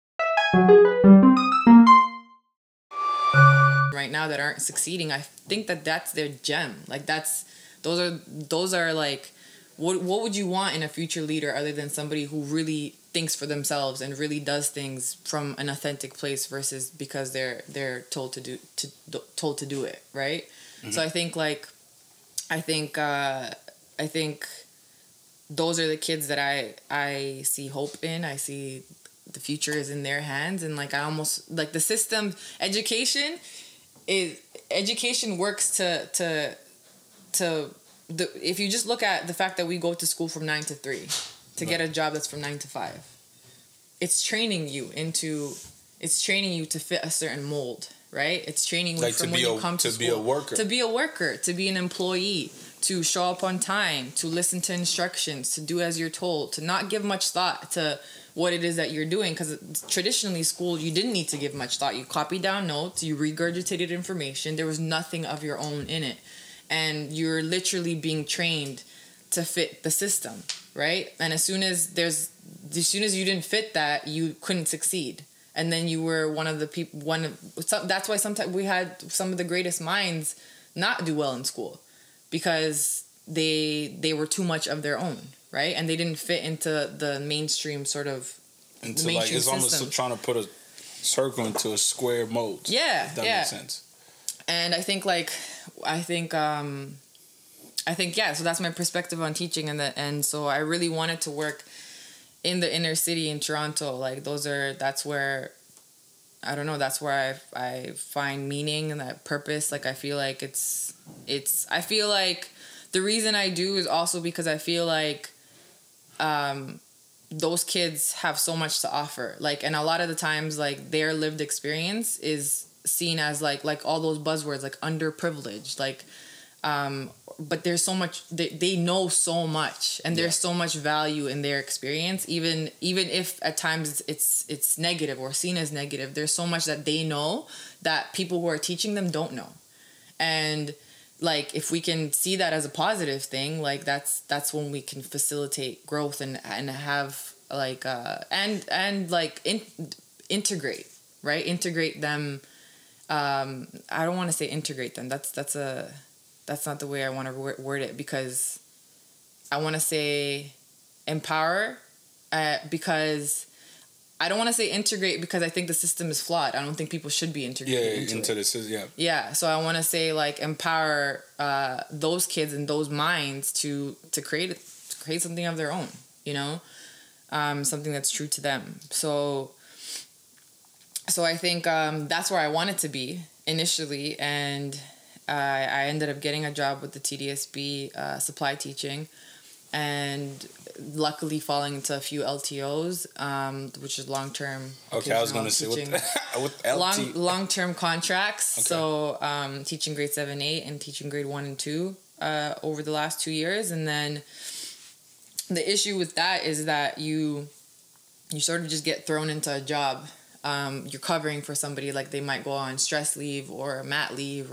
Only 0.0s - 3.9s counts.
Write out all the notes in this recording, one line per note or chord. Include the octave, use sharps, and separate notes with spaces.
E5
G#5
F#3
G#4
B4
G3
C4
D#6
E6
A#3
C6
D6
C#3 F#6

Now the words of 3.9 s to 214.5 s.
right now that aren't succeeding, I think that that's their gem. Like that's those are those are like what what would you want in a future leader other than somebody who really thinks for themselves and really does things from an authentic place versus because they're they're told to do to told to do it, right? So I think like I think uh, I think those are the kids that I I see hope in. I see the future is in their hands and like i almost like the system education is education works to to to the if you just look at the fact that we go to school from 9 to 3 to get a job that's from 9 to 5 it's training you into it's training you to fit a certain mold right? It's training you Like from to when be you come to, to be a worker. to be a worker to be an employee to show up on time to listen to instructions to do as you're told to not give much thought to what it is that you're doing. Because traditionally school you didn't need to give much thought. You copied down notes you regurgitated information. There was nothing of your own in it. And you're literally being trained to fit the system right and as soon as there's as soon as you didn't fit that you couldn't succeed and then you were one of the people one of some, that's why sometimes we had some of the greatest minds not do well in school because they they were too much of their own right and they didn't fit into the mainstream sort of Into the like mainstream it's almost trying to put a circle into a square mold. Yeah, If that yeah. makes sense. and i think like i think um i think yeah so that's my perspective on teaching and the and so i really wanted to work in the inner city in toronto. Like those are that's where i don't know that's where i i find meaning and that purpose. Like i feel like it's it's i feel like the reason i do is also because i feel like um those kids have so much to offer. Like and a lot of the times like their lived experience is seen as like like all those buzzwords like underprivileged. Like um but there's so much they, they know so much and there's so much value in their experience. Even even if at times it's, it's it's negative or seen as negative there's so much that they know that people who are teaching them don't know. And like if we can see that as a positive thing like that's that's when we can facilitate growth and and have like uh and and like in, integrate right? Integrate them um i don't want to say integrate them that's that's a that's not the way i want to word it because i want to say empower uh, because I don't want to say integrate because I think the system is flawed. I don't think people should be Yeah, integrated into, into, it. this is yeah. Yeah, so I want to say like empower uh, those kids and those minds to to create to create something of their own. You know, um, something that's true to them. So, so I think um, that's where I wanted to be initially, and uh, I ended up getting a job with the TDSB uh, supply teaching, and luckily falling into a few LTOs, um, which is long term. Okay, I was gonna say with, with LT. long long term contracts. Okay. So um, teaching grade seven, eight, and teaching grade one and two uh, over the last two years, and then the issue with that is that you you sort of just get thrown into a job. Um, you're covering for somebody like they might go on stress leave or mat leave